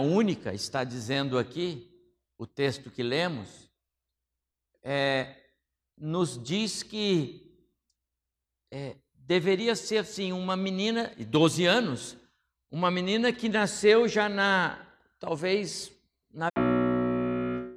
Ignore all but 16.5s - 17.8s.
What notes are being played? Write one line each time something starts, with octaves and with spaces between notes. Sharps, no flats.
B1